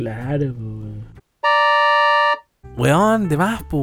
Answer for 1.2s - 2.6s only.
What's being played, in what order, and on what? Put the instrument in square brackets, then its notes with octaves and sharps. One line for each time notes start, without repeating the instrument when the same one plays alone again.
[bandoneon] D5 A#5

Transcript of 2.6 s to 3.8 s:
Weón, de más, pues,